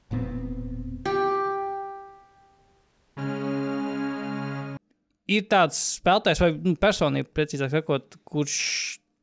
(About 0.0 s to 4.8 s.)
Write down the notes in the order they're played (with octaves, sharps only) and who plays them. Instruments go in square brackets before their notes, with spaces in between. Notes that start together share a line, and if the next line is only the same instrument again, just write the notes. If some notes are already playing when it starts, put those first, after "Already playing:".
[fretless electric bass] E1 A#2 B3 C4
[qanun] G4
[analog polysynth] C#3 G#3 C#4 F6